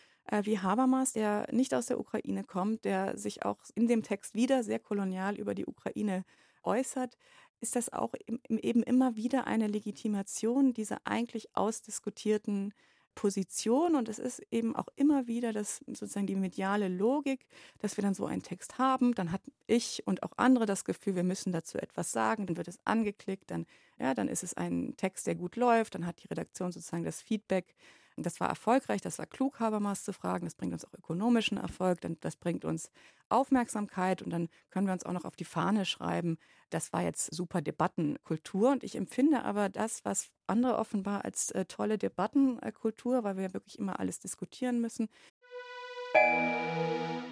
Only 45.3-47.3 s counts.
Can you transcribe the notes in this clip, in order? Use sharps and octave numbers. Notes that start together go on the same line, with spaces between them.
B4
E3 B3 A#4 D5 D#5 F#5 G#5 D7